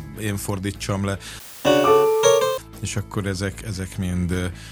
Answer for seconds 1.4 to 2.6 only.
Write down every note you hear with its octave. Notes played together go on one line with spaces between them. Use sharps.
C#3 D4 F#4
A4 D6
A#4 C#5
C5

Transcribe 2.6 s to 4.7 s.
és akkor ezek, ezek mind,